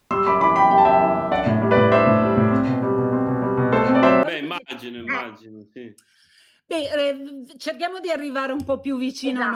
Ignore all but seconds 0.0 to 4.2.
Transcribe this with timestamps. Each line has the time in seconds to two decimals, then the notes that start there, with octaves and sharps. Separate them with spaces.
0.11 G3 C6 E6
0.26 F#2 B5 D6
0.41 E3 B5 D6
0.56 F#2 G5 B5
0.71 G3 G5
0.78 A5
0.85 F#2 E5 G5
1.01 E3
1.17 F#2
1.31 D4 D5 F#5
1.46 A2
1.61 G3
1.71 B4 D5
1.77 A2
1.92 D4 C5 E5
2.06 A2
2.22 G3
2.37 A2
2.51 C4
2.67 B2
2.82 G3
2.98 B2
3.13 C4
3.27 B2
3.42 G3
3.57 B2
3.72 A3 A4 C5
3.88 C4
3.95 D5
4.02 F#3 C5 E5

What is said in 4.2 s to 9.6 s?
Vabbè, immagino, immagino, eh. sì. Beh, eh, cerchiamo di arrivare un po' più vicino esatto.